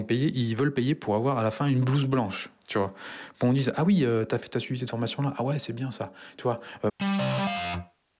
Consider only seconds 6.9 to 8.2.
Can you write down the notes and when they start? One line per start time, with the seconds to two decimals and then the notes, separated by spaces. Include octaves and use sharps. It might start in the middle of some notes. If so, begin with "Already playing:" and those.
7.01 G3
7.19 C3 D5
7.38 G3
7.47 F5
7.56 F2